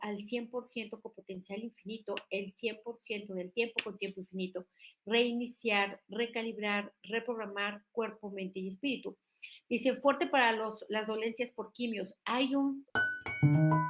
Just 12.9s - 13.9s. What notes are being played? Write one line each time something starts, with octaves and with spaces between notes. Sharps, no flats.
F#6
C#7
D3
D#3
B5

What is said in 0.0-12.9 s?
al 100% con potencial infinito, el 100% del tiempo con tiempo infinito. Reiniciar, recalibrar, reprogramar cuerpo, mente y espíritu. Dice, fuerte para los, las dolencias por quimios. Hay un,